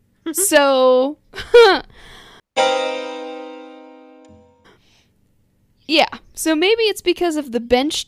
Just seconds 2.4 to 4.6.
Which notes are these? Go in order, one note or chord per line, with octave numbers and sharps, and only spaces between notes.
C4 D#4 B4 C5 D#5 F5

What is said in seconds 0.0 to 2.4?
Mm-hmm. so,